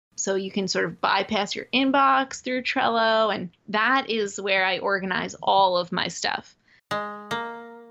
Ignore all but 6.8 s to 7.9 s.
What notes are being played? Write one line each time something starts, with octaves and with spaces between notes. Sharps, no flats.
G#3
A#3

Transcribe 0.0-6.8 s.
So you can sort of bypass your inbox through Trello. And that is where I organize all of my stuff.